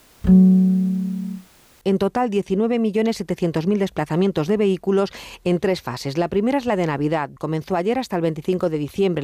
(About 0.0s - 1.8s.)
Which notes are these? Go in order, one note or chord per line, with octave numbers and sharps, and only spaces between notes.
F#3 A3